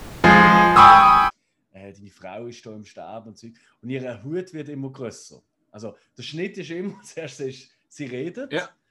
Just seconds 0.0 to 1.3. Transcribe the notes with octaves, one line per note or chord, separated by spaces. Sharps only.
F3 G#3 G#4
G5 G#5 B5 C#6 D#6 E6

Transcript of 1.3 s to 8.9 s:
äh, deine Frau ist da im Sterben und so. Und ihr Hut wird immer größer. Also der Schnitt ist immer, zuerst ist, sie redet, ja.